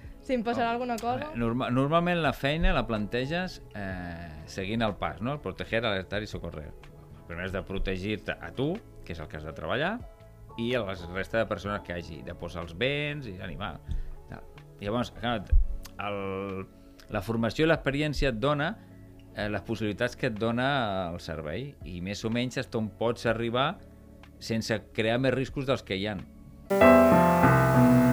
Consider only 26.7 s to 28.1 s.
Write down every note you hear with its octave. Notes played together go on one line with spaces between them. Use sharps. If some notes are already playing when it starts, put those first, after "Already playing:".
Already playing: G3
E2 C5 E5
F3
C2
B2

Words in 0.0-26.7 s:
si em passarà alguna cosa... Eh, Norma normalment la feina la planteges eh, seguint el pas, no? El proteger, alertar i socorrer. Primer és de protegir-te a tu, que és el que has de treballar, i a la resta de persones que hagi, de posar els béns i animar. Llavors, clar, el, la formació i l'experiència et dona eh, les possibilitats que et dona el servei i més o menys fins on pots arribar sense crear més riscos dels que hi han.